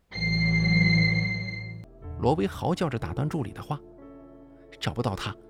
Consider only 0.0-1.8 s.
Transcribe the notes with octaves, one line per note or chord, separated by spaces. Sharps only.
A1 E3 F#3 C7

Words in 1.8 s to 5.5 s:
罗威嚎叫着打断助理的话：“找不到他，